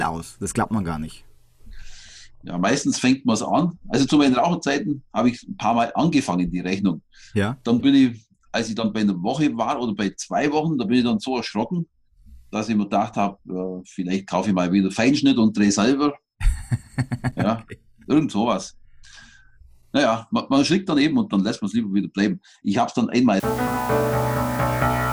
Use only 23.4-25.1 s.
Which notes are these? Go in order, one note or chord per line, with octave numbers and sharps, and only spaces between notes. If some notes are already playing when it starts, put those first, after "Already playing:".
B1 A3
B3
B2
B3
B1 A3 D4
B1
B1
B1
B1